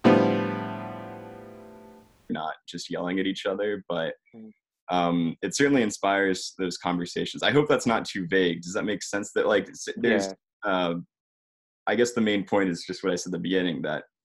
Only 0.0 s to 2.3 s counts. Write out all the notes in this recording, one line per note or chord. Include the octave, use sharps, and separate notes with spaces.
A2 D3 F3 G3 B3